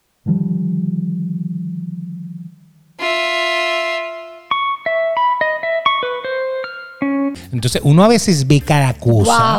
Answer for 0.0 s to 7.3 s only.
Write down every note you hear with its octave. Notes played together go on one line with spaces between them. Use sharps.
D3 D#3 F3 G3
F4 E5
C#6
E5
B5
D#5
E5
C#6
B4
C5
F6
C#4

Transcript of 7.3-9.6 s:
Entonces uno a veces ve cada cosa.